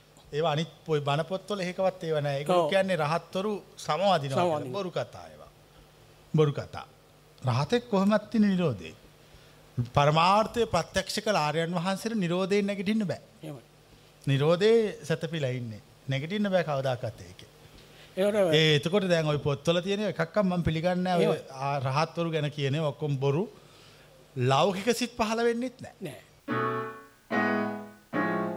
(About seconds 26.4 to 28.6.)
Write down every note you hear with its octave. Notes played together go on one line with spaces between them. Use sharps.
B2 A3 C#4
A2 G#3 B3
A2 F3 G#3 C#4